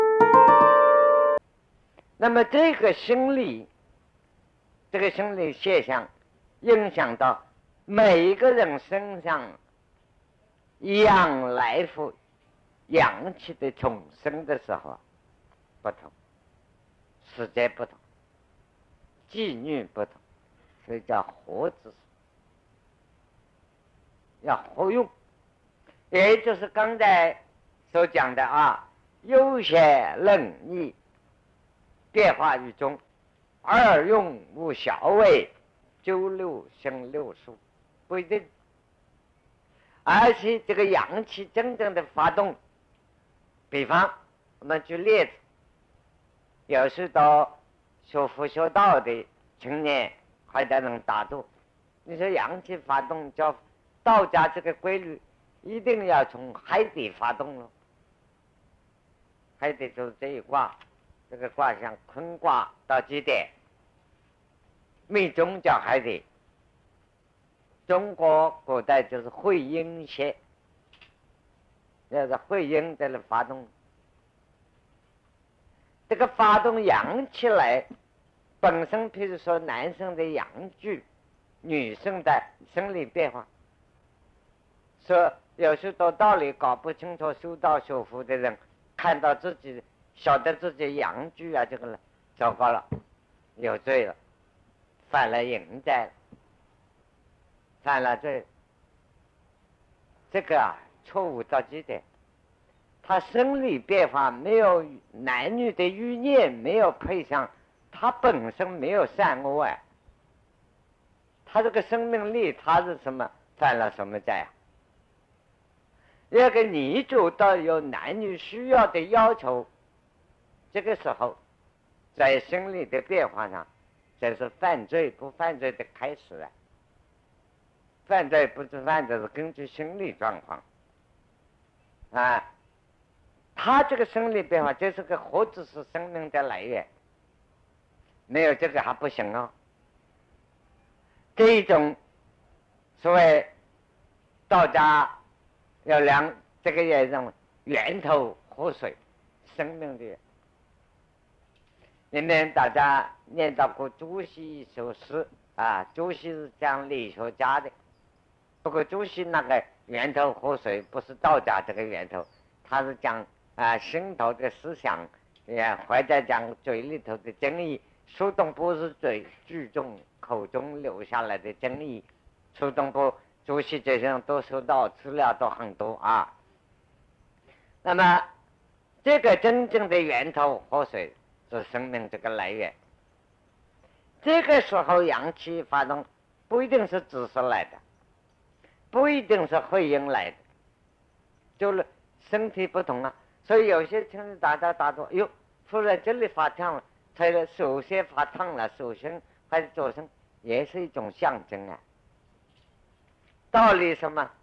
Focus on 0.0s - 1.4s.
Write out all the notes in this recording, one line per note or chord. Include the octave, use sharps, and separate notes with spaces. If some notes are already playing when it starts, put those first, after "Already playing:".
Already playing: A4
A#4
C5
D5
D5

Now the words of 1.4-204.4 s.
那么这个心理，这个心理现象，影响到每一个人身上阳来福、阳气的重生的时候不同，时间不同，纪律不同，所以叫活之要活用，也就是刚才所讲的啊，悠闲冷逆。变化于中，二用无小位，九六生六数，不一定。而且这个阳气真正的发动，比方我们举例子，有时到学佛学道的青年还得能打坐，你说阳气发动叫道家这个规律，一定要从海底发动了，海底就是这一卦。这个卦象坤卦到极点，命中叫海底。中国古代就是会阴邪，那是会阴在那发动。这个发动阳气来，本身譬如说男生的阳具，女生的生理变化，说有时候道理搞不清楚，修道修福的人看到自己。晓得自己阳具啊，这个了糟糕了，有罪了，犯了淫债，犯了罪，这个啊错误到极点。他生理变化没有男女的欲念没有配上，他本身没有善恶啊，他这个生命力他是什么犯了什么债啊？要个女主到有男女需要的要求。这个时候，在心理的变化上，这是犯罪不犯罪的开始啊！犯罪不是犯罪，是根据心理状况啊。他这个生理变化，就是个何止是生命的来源？没有这个还不行哦。这一种所谓道家要量，这个也认为源头活水，生命的。里面大家念到过朱熹一首诗啊，朱熹是讲理学家的，不过朱熹那个源头活水不是道家这个源头，他是讲。啊，心头的思想也或者讲嘴里头的真意，苏东坡是最注重口中留下来的真意。苏东坡、朱熹这些都收到资料都很多啊。那么，这个真正的源头活水是生命这个来源。这个时候阳气发动，不一定是知识来的，不一定是会阴来的，就是身体不同啊。所以有些情打打打着，哟，突然这里发烫了，他的手先发烫了，手心还是左身，也是一种象征啊。道理什么？